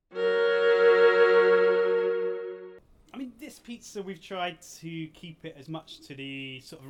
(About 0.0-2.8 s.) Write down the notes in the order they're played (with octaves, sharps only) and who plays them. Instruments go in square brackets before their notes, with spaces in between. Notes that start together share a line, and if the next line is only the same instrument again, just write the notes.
[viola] F#3 A#4